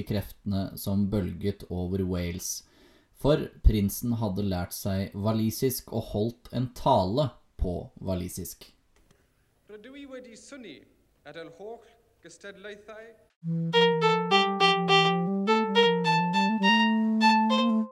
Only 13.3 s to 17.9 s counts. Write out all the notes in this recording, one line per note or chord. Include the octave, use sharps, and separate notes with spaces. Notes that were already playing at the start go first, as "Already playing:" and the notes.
E3
F3 A#4
E3
A4
F3
G3 G4
G3
F3 G4
F3
E3 G4
F3
G3
A3 A4
G3
A#4
F3
E3 A5
F3
G3 A5
A3
G3 A#5
A3
A5
C5
A#3
A3